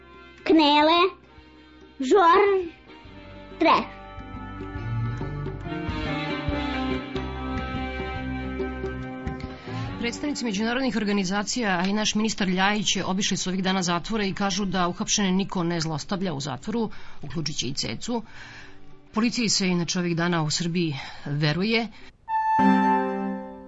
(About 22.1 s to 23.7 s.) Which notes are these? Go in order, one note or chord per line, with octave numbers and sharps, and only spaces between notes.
A5
G3 C4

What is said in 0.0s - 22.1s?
Knele, Žorž, Tref. Predstavnici međunarodnih organizacija, a i naš ministar Ljajić obišli su ovih dana zatvore i kažu da uhapšene niko ne zlostavlja u zatvoru, uključujući i cecu. Policiji se inače ovih dana u Srbiji veruje.